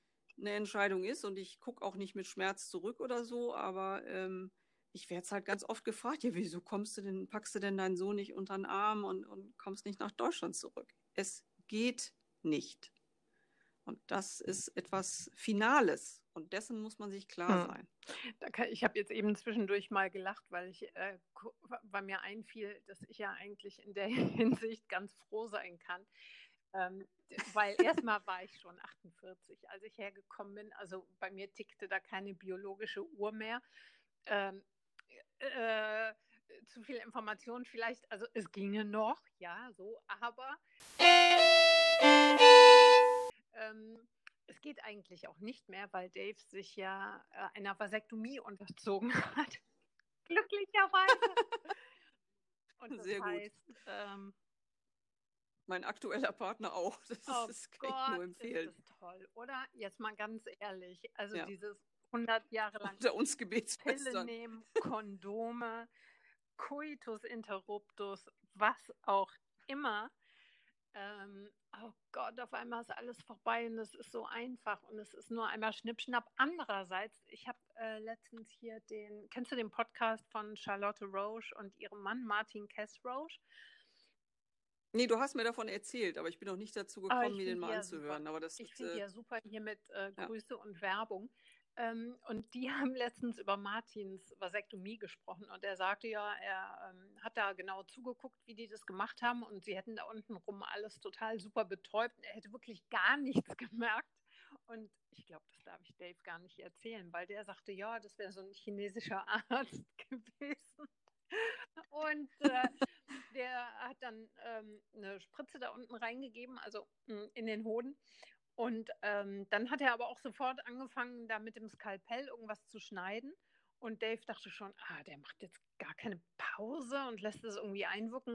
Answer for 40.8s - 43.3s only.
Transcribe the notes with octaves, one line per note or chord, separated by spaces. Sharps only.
F4 F#5
E5
D4 C5
B4 A5